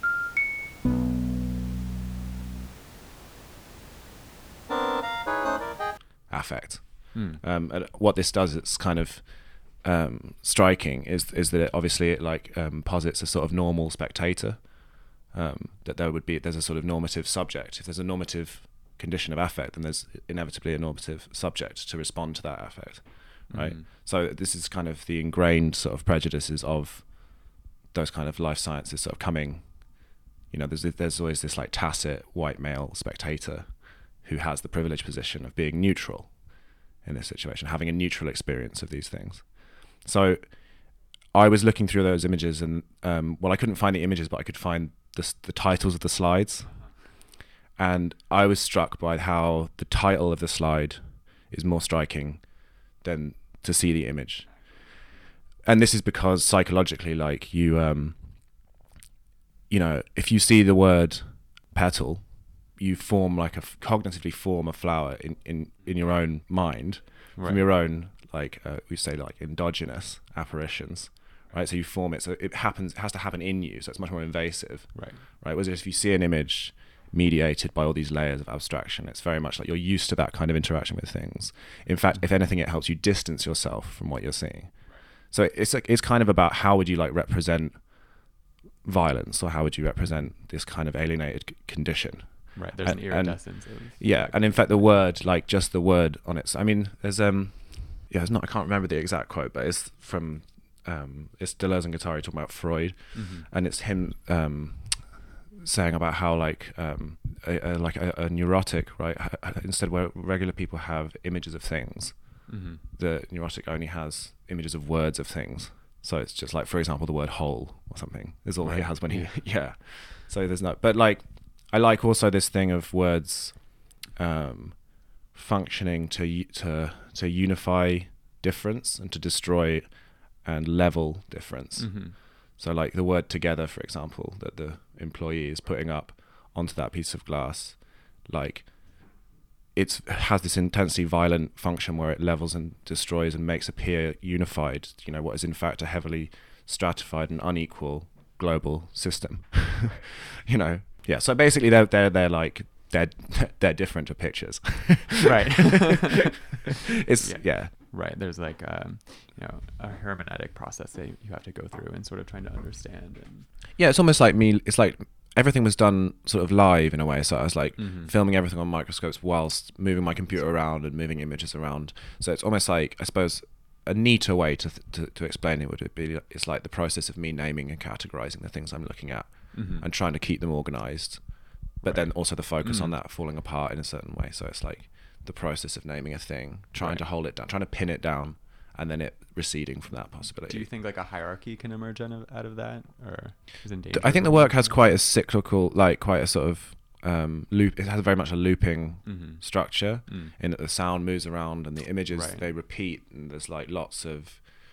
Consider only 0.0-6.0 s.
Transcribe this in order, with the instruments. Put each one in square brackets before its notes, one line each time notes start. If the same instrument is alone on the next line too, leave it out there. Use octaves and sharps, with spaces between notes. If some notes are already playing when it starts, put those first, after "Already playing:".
[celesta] F6
C#7
[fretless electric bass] B1 B3
[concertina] B3 C4 D4 A#4 A5
F5 A#5
D#4 E4 G#4 B4 C#5
A3 C#4 D#4 C5 D#6 F#6
E4 A#4 D5
G#4 D#5 G5